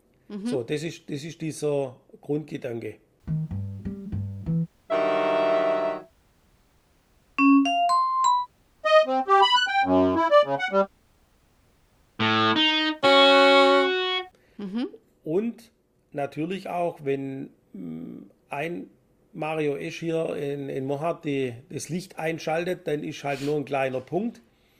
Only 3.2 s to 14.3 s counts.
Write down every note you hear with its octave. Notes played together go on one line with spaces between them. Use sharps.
D#3
G2
G3
G2
E3
G2 D#3 F#3 E5
C#4
F5
C6
B5
D#5
C4
G4
B5
F#6
G5
F#2
E4
D5
C#3
F#5
G3
A2
D#4
C#4 F#4